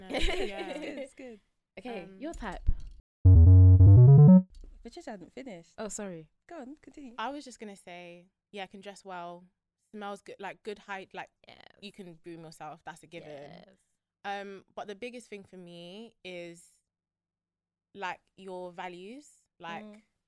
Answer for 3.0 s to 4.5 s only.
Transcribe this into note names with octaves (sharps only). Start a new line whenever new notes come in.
F#2
E2
F#2
F#2
G2
B2
C#3
D3
F#3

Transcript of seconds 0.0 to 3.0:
No, it's good. It's good. okay, Um, your type.